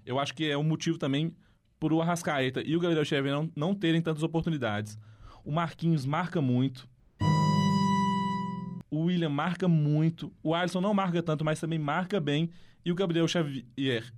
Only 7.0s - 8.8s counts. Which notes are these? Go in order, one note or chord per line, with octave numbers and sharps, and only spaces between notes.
G#2 C3 D#3 F3 G3 B5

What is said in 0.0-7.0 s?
eu acho que é um motivo também por o Arrascaeta e o Gabriel Xavier não, não terem tantas oportunidades. O Marquinhos marca muito.